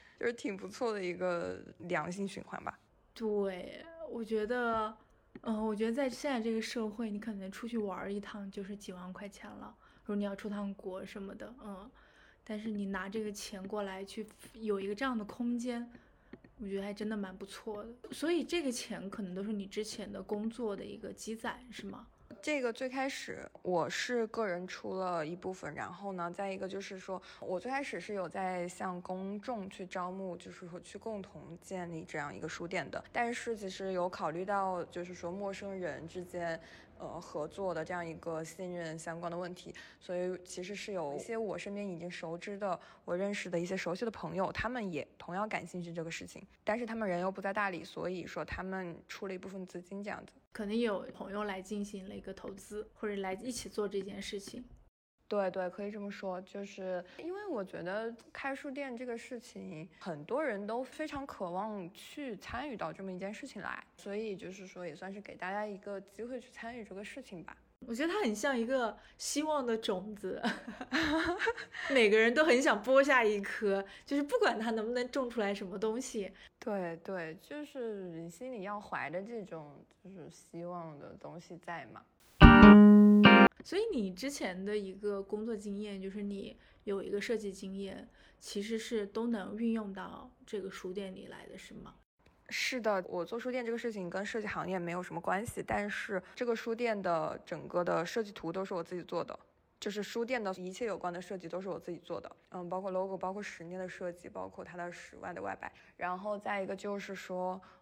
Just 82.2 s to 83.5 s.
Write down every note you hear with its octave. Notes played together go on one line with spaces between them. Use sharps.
G3 A#3 D4 G4 A#4
G#3
G3 C4 F4 A#4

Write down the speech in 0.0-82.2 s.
就是挺不错的一个良性循环吧。对，我觉得，嗯，我觉得在现在这个社会，你可能出去玩一趟就是几万块钱了，如果你要出趟国什么的，嗯，但是你拿这个钱过来去有一个这样的空间。我觉得还真的蛮不错的，所以这个钱可能都是你之前的工作的一个积攒，是吗？这个最开始我是个人出了一部分，然后呢，再一个就是说我最开始是有在向公众去招募，就是说去共同建立这样一个书店的，但是其实有考虑到就是说陌生人之间。呃，合作的这样一个信任相关的问题，所以其实是有一些我身边已经熟知的、我认识的一些熟悉的朋友，他们也同样感兴趣这个事情，但是他们人又不在大理，所以说他们出了一部分资金这样子，可能有朋友来进行了个投资，或者来一起做这件事情。对对，可以这么说，就是因为我觉得开书店这个事情，很多人都非常渴望去参与到这么一件事情来，所以就是说也算是给大家一个机会去参与这个事情吧。我觉得它很像一个希望的种子，每个人都很想播下一颗，就是不管它能不能种出来什么东西。对对，就是你心里要怀着这种就是希望的东西在嘛。